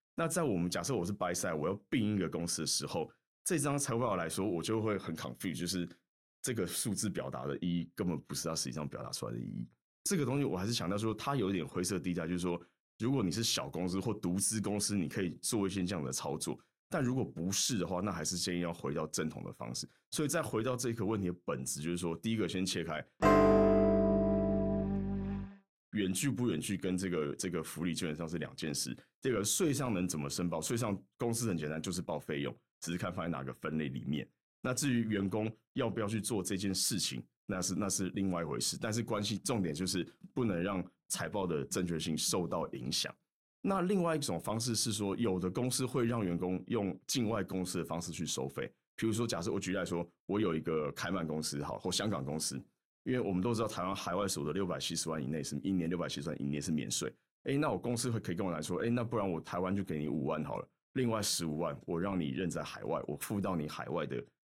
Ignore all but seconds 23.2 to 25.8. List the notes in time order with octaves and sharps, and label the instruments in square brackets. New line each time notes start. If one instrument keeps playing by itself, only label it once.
[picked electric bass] G1 [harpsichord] D3 C5 [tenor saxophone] G3 [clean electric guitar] D#4 E4 A4